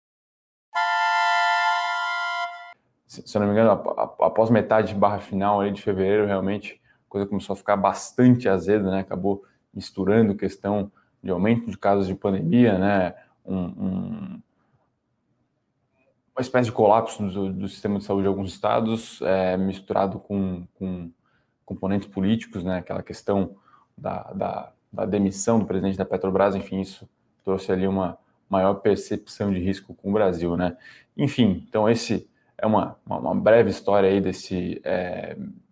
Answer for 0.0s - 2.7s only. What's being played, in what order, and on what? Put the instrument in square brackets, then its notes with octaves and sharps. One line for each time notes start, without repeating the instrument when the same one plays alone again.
[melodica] F5 B5 C6 [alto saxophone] A5